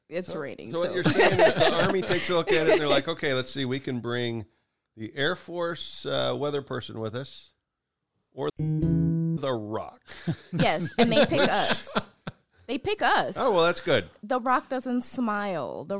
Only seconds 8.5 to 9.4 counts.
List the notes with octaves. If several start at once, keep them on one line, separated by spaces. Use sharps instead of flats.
D#3
E2 C#3 E3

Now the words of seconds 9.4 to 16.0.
the Rock. yes, and they pick us. They pick us. Oh well, that's good. The Rock doesn't smile. The